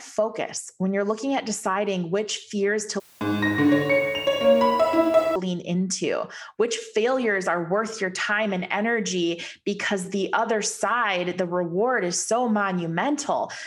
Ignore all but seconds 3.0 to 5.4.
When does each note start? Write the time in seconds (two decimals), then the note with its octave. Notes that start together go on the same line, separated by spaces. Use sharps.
3.21 G#2
3.42 A#6
3.58 D3
3.72 C#5
3.90 C#7
4.15 F7
4.27 C#5
4.41 A#3
4.61 B5
4.80 E5
4.93 E4
5.14 E5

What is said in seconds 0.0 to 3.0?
focus, when you're looking at deciding which fears to